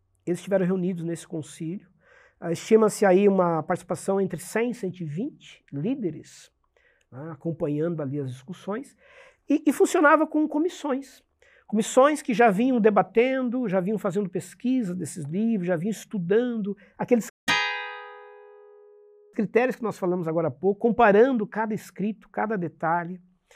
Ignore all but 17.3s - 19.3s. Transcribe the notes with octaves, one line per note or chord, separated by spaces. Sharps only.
G#4 B4 G5 A#5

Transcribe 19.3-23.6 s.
critérios que nós falamos agora há pouco, comparando cada escrito, cada detalhe.